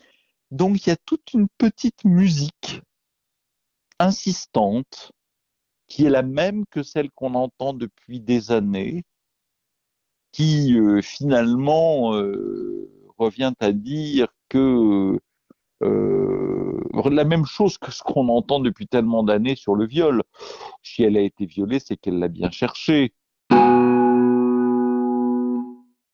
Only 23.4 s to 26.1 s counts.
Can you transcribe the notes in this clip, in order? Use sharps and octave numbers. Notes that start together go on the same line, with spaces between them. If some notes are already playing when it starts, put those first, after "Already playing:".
B3 F#4 G#5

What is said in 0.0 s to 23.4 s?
Donc il y a toute une petite musique insistante qui est la même que celle qu'on entend depuis des années, qui euh, finalement euh, revient à dire que euh, la même chose que ce qu'on entend depuis tellement d'années sur le viol. Si elle a été violée, c'est qu'elle l'a bien cherché.